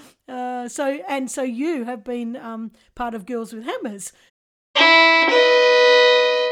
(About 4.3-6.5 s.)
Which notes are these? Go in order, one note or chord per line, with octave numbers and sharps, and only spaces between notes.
E4
B4 D#5